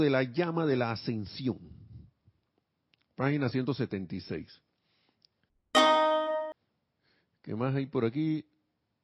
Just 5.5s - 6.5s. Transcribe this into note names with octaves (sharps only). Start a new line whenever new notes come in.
D#4 F#4 D#5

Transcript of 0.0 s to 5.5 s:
de la llama de la ascensión. Página 176.